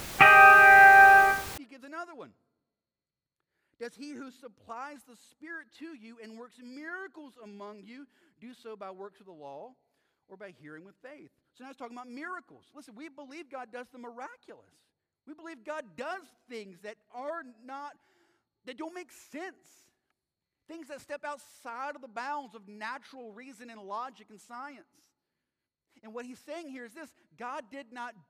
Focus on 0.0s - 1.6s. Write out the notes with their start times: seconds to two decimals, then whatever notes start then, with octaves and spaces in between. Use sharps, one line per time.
0.21 G4 G#4 D#5 G5